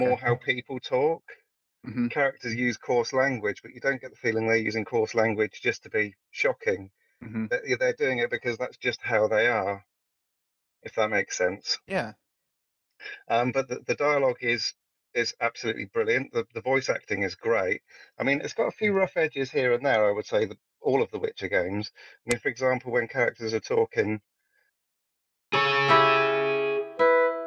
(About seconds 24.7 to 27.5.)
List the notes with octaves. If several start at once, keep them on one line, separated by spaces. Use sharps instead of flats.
G#4 A4 C#5
E4 G4 A4
E4 B4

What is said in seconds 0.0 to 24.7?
more how people talk. hmm Characters use coarse language, but you don't get the feeling they're using coarse language just to be shocking. hmm They're, they're doing it because that's just how they are, if that makes sense. Yeah. Um, but the, the dialogue is is absolutely brilliant. The the voice acting is great. I mean, it's got a few rough edges here and there. I would say that all of the Witcher games. I mean, for example, when characters are talking,